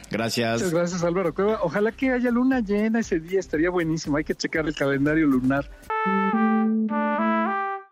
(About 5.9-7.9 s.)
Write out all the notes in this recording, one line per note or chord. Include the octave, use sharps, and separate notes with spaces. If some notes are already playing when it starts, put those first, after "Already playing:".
Already playing: A4
G3
A3 G4
A3 D4
A3 E4
G4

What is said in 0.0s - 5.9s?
Gracias. Muchas gracias Álvaro Cueva. Ojalá que haya luna llena ese día, estaría buenísimo. Hay que checar el calendario lunar